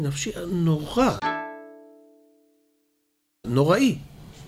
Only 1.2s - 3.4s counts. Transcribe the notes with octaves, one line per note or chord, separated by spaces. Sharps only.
D4 E4 A4 E5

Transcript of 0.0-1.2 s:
נפשי, נורא,